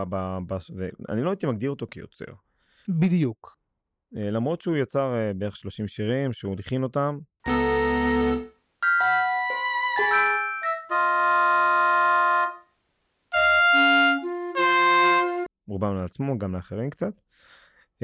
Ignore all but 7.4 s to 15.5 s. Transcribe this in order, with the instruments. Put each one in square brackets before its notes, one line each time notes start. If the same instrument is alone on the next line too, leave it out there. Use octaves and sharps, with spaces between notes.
[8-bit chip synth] C#2 B3 A4 [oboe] A#5
[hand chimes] F6 G6 B6
[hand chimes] F#5 [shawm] B5
[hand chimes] C5
G#4 G#5 A6
E6 G6 D7
[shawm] E5 [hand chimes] A#6
[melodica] F4 D#5
[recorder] D#5 [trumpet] F5
[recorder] C#4
F4
[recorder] F4 [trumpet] C5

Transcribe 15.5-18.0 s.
רובם לעצמו גם לאחרים קצת.